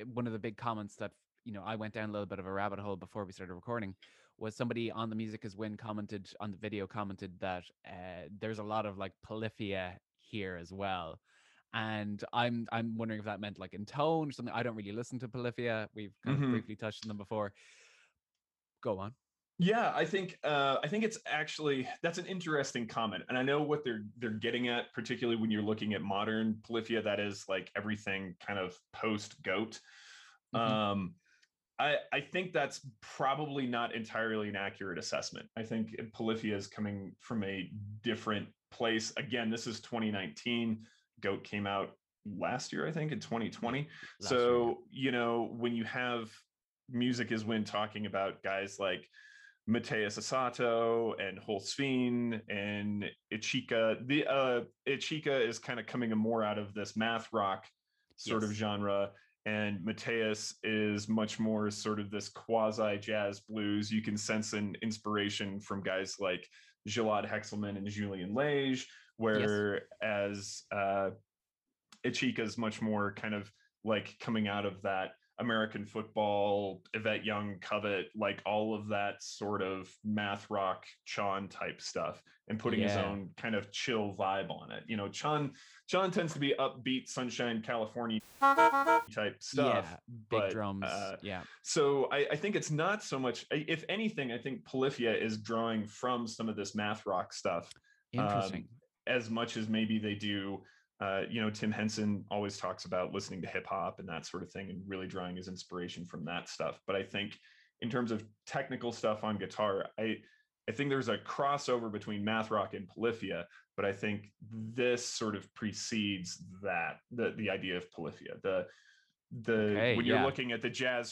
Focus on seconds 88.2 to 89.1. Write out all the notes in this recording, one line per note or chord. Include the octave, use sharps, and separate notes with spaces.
C#4
E4 A#4
C#4
E4 A#4